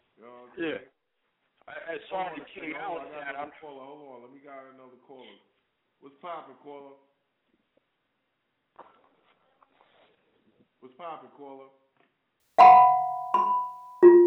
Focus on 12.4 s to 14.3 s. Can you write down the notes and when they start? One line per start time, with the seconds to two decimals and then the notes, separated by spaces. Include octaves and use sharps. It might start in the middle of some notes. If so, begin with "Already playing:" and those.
12.59 F5 F#5 A#5 B5
13.34 B5
14.03 F4